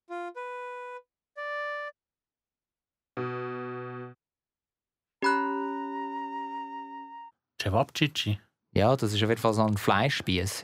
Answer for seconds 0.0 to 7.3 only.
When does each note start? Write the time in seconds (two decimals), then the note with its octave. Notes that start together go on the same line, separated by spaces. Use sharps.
0.10 F4
0.36 B4
1.37 D5
3.17 B2
5.22 C#4 G4 A#5 B5 F#6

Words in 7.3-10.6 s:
Cevapcici? Ja, das ist auf jeden Fall so ein Fleischspieß.